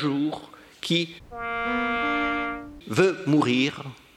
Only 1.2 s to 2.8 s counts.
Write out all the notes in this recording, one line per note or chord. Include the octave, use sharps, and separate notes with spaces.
A#3
B3
D4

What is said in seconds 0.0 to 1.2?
jour qui